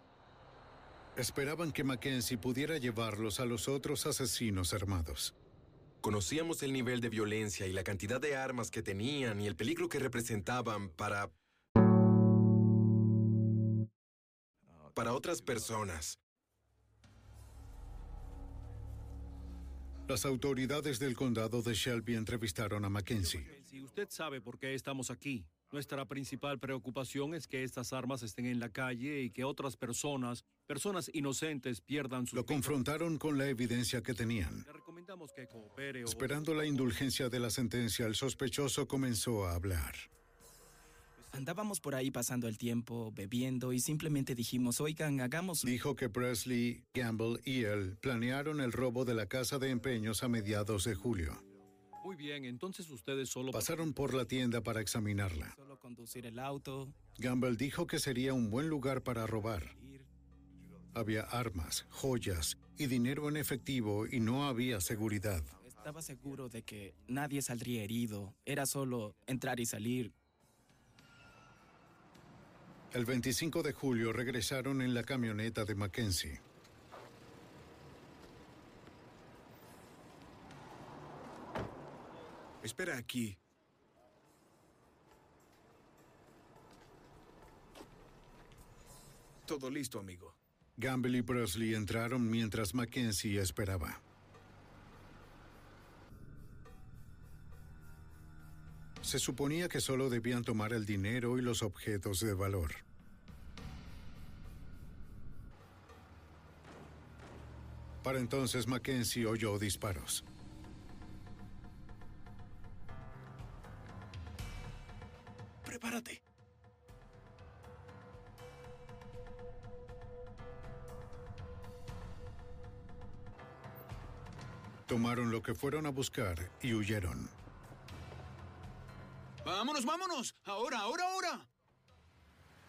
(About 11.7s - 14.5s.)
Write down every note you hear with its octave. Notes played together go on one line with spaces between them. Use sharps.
A2 F#3